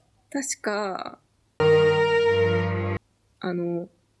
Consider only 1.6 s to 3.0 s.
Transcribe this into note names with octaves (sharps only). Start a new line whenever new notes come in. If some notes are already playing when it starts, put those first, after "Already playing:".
Already playing: G2 D#3 A#4
G2 F3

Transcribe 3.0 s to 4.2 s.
あの、